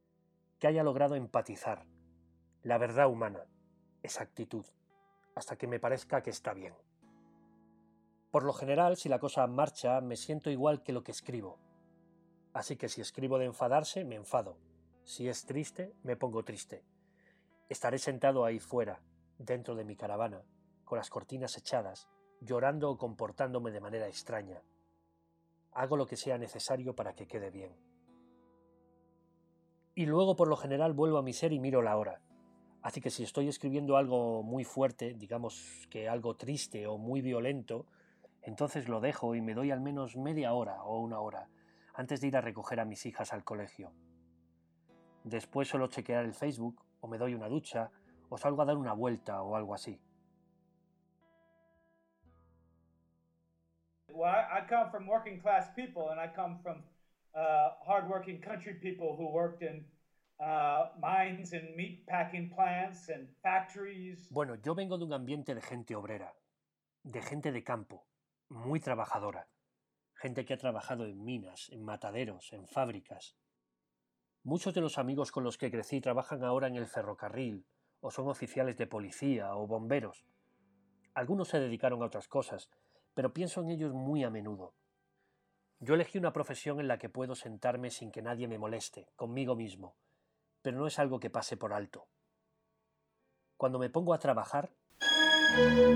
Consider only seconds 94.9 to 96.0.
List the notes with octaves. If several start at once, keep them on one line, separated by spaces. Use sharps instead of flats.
D#4 G#6
D#2 B4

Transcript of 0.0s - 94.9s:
que haya logrado empatizar, la verdad humana, exactitud, hasta que me parezca que está bien. Por lo general, si la cosa marcha, me siento igual que lo que escribo. Así que si escribo de enfadarse, me enfado, si es triste, me pongo triste. Estaré sentado ahí fuera, dentro de mi caravana, con las cortinas echadas, llorando o comportándome de manera extraña. Hago lo que sea necesario para que quede bien. Y luego por lo general vuelvo a mi ser y miro la hora. Así que si estoy escribiendo algo muy fuerte, digamos que algo triste o muy violento, entonces lo dejo y me doy al menos media hora o una hora antes de ir a recoger a mis hijas al colegio. Después suelo chequear el Facebook, o me doy una ducha, o salgo a dar una vuelta o algo así. Well, I come from working class people, and I come from uh, hardworking country people who worked in uh, mines and meat packing plants and factories. Bueno, yo vengo de un ambiente de gente obrera, de gente de campo, muy trabajadora, gente que ha trabajado en minas, en mataderos, en fábricas, Muchos de los amigos con los que crecí trabajan ahora en el ferrocarril, o son oficiales de policía o bomberos. Algunos se dedicaron a otras cosas, pero pienso en ellos muy a menudo. Yo elegí una profesión en la que puedo sentarme sin que nadie me moleste, conmigo mismo, pero no es algo que pase por alto. Cuando me pongo a trabajar,